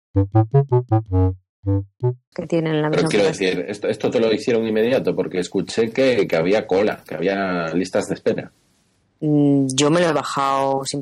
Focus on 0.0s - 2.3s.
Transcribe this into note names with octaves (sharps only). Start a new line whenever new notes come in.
G2
A2
C#3
B2
A2
F#2
G2
B2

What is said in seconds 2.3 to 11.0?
que tienen la Pero misma quiero decir, esto, esto te lo hicieron inmediato porque escuché que, que había cola, que había listas de espera. Mm, Yo me lo he bajado sin